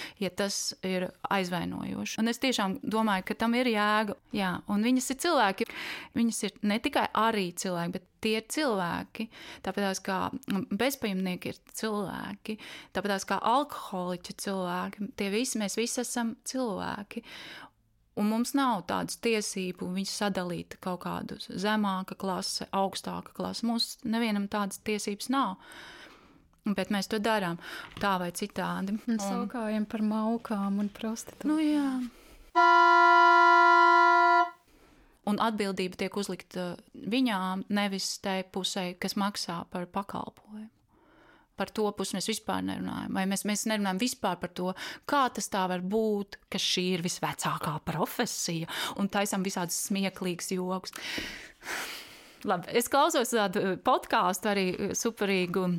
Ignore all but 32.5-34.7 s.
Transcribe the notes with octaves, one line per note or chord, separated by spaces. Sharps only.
F4 B5